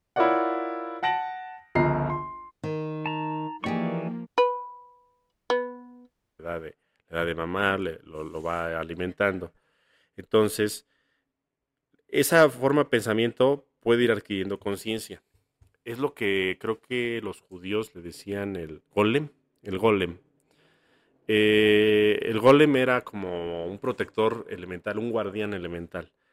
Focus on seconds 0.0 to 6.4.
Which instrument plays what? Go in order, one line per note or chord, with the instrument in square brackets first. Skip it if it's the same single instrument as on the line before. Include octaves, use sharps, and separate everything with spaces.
[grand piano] E4 F4 A#4 C#5 D5 F#5
F#5 A5 A#6 D7 F#7
G1 C#2 F3 A#5 C7
C6
[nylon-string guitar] D#3
[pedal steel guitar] A5 A#5
[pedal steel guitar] E3 D5 C#6 [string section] F3 A#3 [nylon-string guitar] D#4 G4 G#4
[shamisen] B4
B3